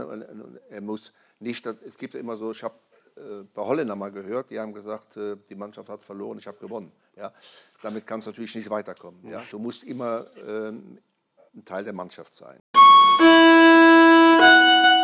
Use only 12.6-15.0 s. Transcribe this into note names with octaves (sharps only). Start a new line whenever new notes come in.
C#6
E4
F#5